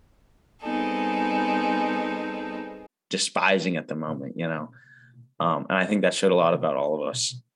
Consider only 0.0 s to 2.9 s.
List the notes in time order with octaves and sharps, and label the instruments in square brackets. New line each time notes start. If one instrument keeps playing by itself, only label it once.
[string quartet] G3 B3 C4 D#4 G#4 A4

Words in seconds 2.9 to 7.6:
despising at the moment, you know. Um, and I think that showed a lot about all of us